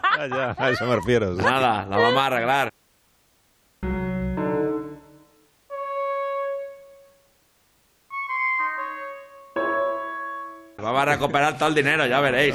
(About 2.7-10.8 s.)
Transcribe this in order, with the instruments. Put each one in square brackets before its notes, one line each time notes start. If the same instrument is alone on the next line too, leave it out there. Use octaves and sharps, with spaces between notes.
[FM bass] C2 [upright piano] F#3
[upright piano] D3 [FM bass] D#4
[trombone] C#5
[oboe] C#6
C6
D#4
C#5
[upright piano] E4 C#5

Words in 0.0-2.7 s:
Ya, ya, a eso me refiero. sí. Nada, lo vamos a arreglar.